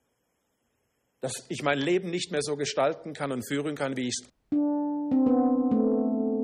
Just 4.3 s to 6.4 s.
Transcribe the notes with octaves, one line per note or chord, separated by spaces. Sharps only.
D4
C4
B3
A3